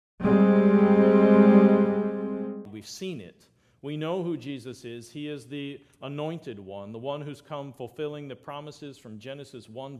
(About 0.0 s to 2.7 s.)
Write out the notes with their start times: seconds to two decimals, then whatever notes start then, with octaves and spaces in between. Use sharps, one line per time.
0.24 G3 G#3 C4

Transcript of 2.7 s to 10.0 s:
We've seen it. We know who Jesus is. He is the anointed one, the one who's come fulfilling the promises from Genesis 1,